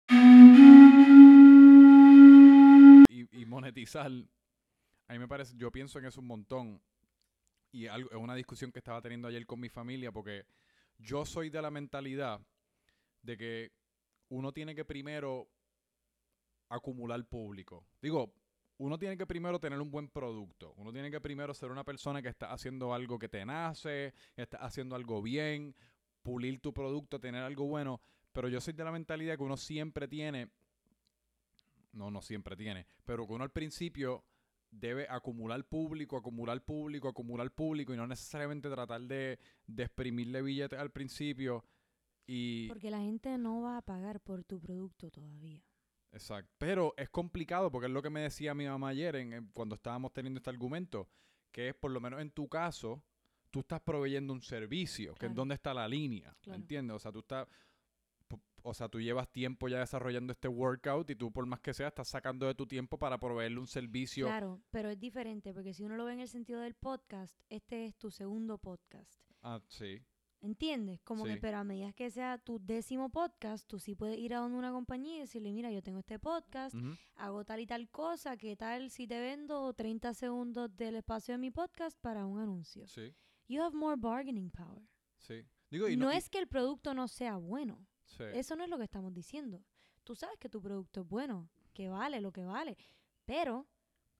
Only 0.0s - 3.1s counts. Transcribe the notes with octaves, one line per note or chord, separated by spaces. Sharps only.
B3
C#4
C#4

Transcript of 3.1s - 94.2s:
y, y- y monetizar, a mí me parece, yo pienso en eso un montón. Y algo, es una discusión que estaba teniendo ayer con mi familia, porque yo soy de la mentalidad de que uno tiene que primero acumular público. Digo, uno tiene que primero tener un buen producto. Uno tiene que primero ser una persona que está haciendo algo que te nace, está haciendo algo bien, pulir tu producto, tener algo bueno. Pero yo soy de la mentalidad que uno siempre tiene, no, no siempre tiene, pero que uno al principio debe acumular público, acumular público, acumular público y no necesariamente tratar de, de exprimirle billetes al principio. Y, Porque la gente no va a pagar por tu producto todavía. Exacto. Pero es complicado porque es lo que me decía mi mamá ayer en- en- cuando estábamos teniendo este argumento, que es por lo menos en tu caso, tú estás proveyendo un servicio, que es donde está la línea, Claro. ¿entiendes? O sea, tú estás, o sea, tú llevas tiempo ya desarrollando este workout y tú por más que sea estás sacando de tu tiempo para proveerle un servicio. Claro, pero es diferente, porque si uno lo ve en el sentido del podcast, este es tu segundo podcast. Ah, sí. ¿Entiendes? Como que, pero a medida que sea tu décimo podcast, tú sí puedes ir a donde una compañía y decirle, mira, yo tengo este podcast, hago tal y tal cosa, ¿qué tal si te vendo 30 segundos del espacio de mi podcast para un anuncio? Sí, You have more bargaining power. sí. Digo, y no, y- es que el producto no sea bueno. Sí. Eso no es lo que estamos diciendo. Tú sabes que tu producto es bueno, que vale lo que vale, Pero